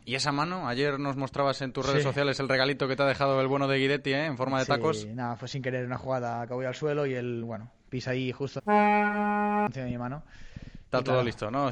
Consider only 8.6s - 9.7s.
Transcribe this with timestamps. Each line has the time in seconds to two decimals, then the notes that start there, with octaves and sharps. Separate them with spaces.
8.66 G#3
9.11 G#3